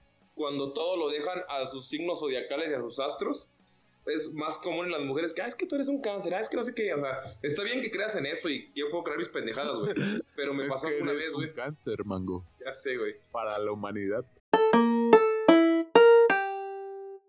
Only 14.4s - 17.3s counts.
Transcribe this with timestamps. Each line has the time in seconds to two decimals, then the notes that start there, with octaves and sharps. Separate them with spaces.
14.53 A4
14.73 A#3
15.13 A4
15.48 E4
15.95 A#4
16.30 G4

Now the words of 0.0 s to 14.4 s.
Cuando todo lo dejan a sus signos zodiacales y a sus astros, es más común en las mujeres que, ah, es que tú eres un cáncer, ah, es que no sé qué. O sea, está bien que creas en eso y yo puedo creer mis pendejadas, güey. Pero me Es pasó que una eres vez, güey. cáncer, mango. Ya sé, güey. Para la humanidad.